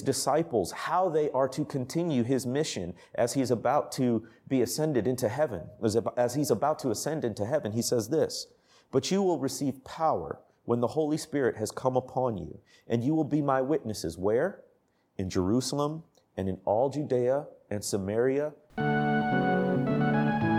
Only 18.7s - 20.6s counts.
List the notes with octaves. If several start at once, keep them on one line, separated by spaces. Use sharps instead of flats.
D3 A3 F#5
C#3 F#3 B3
D3 A3 E5
F#5
G#5
G#5
A2 E3 G#5